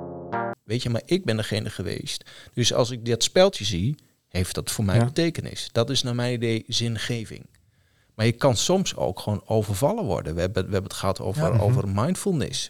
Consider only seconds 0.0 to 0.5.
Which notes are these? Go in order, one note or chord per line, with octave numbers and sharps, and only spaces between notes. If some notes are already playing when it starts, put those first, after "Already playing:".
Already playing: F2 C#3
A#2 G3 A#3